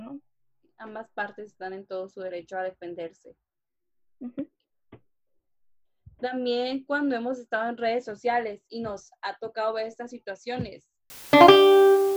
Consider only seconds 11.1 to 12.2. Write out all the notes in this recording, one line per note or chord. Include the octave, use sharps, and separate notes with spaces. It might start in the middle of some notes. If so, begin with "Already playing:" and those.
D4
F4
G4